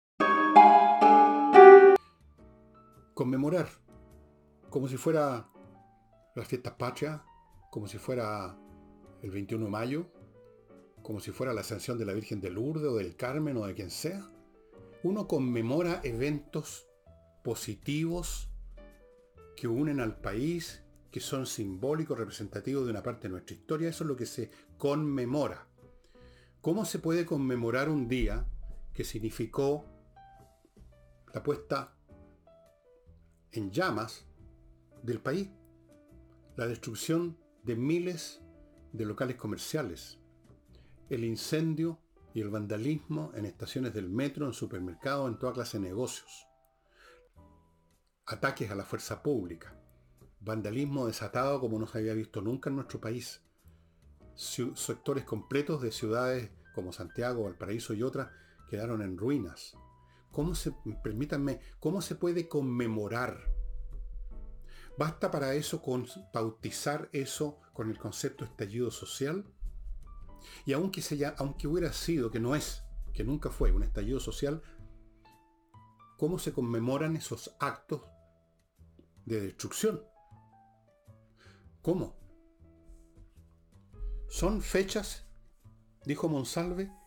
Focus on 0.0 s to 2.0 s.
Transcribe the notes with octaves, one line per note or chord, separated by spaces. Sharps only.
D#4 C#5
F5 G#5 B5
D4 A4 G#5
C#4 F#4 G4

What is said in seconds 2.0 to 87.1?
Conmemorar como si fuera las fiestas patrias, como si fuera el 21 de mayo, como si fuera la ascensión de la Virgen de Lourdes o del Carmen o de quien sea. Uno conmemora eventos positivos que unen al país, que son simbólicos, representativos de una parte de nuestra historia. Eso es lo que se conmemora. ¿Cómo se puede conmemorar un día que significó la puesta en llamas del país, la destrucción de miles de locales comerciales, el incendio y el vandalismo en estaciones del metro, en supermercados, en toda clase de negocios, ataques a la fuerza pública, vandalismo desatado como no se había visto nunca en nuestro país, sectores completos de ciudades como Santiago, Valparaíso y otras quedaron en ruinas. ¿Cómo se, permítanme, cómo se puede conmemorar ¿Basta para eso con bautizar eso con el concepto estallido social? Y aunque, sea, aunque hubiera sido, que no es, que nunca fue un estallido social, ¿cómo se conmemoran esos actos de destrucción? ¿Cómo? Son fechas, dijo Monsalve,